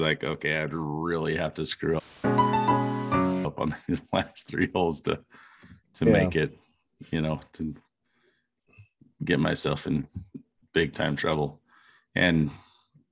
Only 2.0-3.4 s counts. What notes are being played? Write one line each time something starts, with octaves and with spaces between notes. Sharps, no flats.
B2 G#3 C#4
B5
A5
B2 G#3 C#4 B5
F#2 C#3 F#3 D6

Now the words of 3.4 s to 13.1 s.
up on these last three holes to to Yeah. make it you know to get myself in big time trouble and